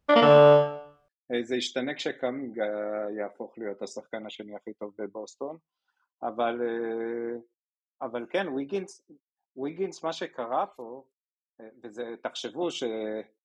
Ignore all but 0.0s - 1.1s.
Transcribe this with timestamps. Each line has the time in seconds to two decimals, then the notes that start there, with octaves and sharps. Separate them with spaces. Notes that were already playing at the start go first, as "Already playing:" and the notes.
0.09 D4
0.15 A#3
0.22 D3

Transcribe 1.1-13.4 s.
אה, זה ישתנה כשקאמינגה יהפוך להיות השחקן השני הכי טוב בבוסטון, אבל אבל כן, ויגינס, ויגינס מה שקרה פה, וזה, תחשבו